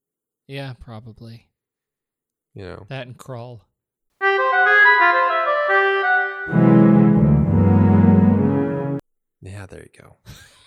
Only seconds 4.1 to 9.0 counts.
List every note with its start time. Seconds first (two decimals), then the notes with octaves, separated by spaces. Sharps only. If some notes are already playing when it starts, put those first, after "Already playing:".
4.22 G4
4.38 C5
4.52 F#5
4.66 G#4
4.85 B5
5.00 F4
5.12 C5
5.29 E5
5.46 D5
5.69 G4
6.03 F#5
6.50 C3 E3 F#3 G#3
7.14 D2 D3
7.48 G2 E3 F#3 G#3 A#3 B3
8.32 C#3 E3